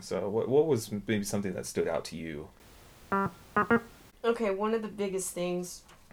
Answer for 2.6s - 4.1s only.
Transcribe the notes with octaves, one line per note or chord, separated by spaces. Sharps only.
G3
G#3
A#3